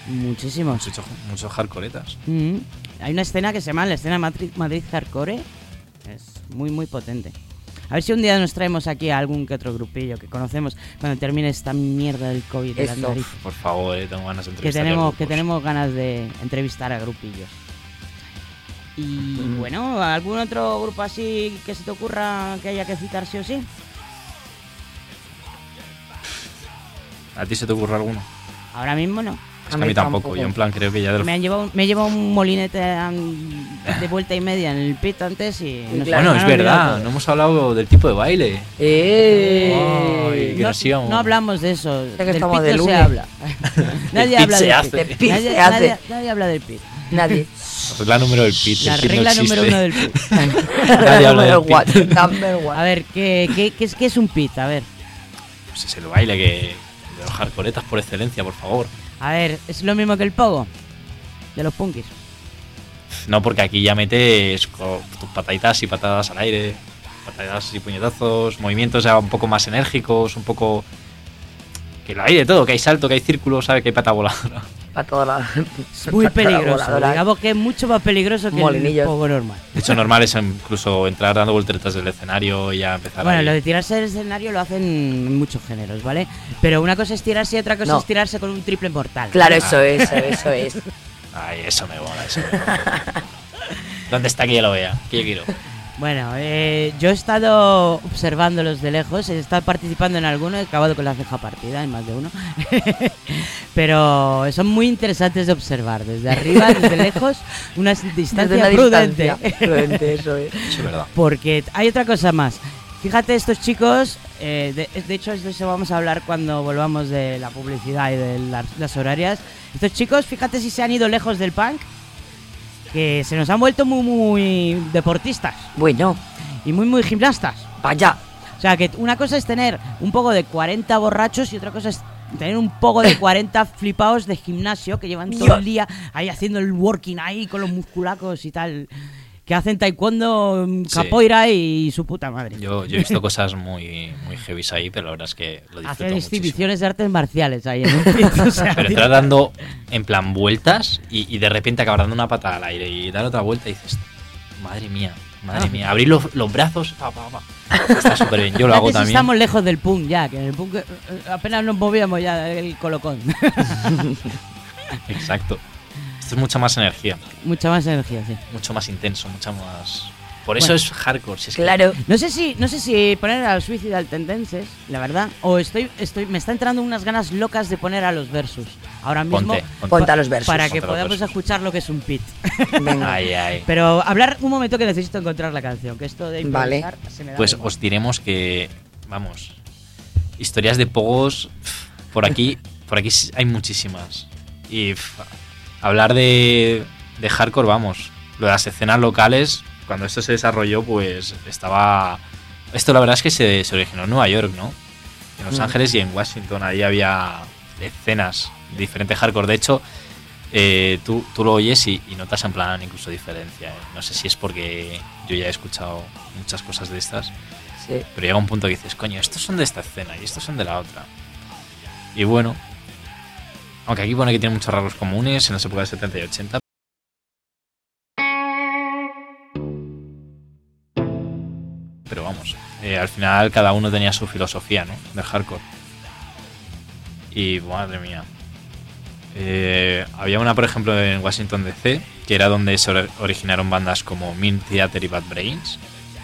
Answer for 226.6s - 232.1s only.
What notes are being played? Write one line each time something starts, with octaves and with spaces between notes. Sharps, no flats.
C#4
D2
E2 A2 C3 E3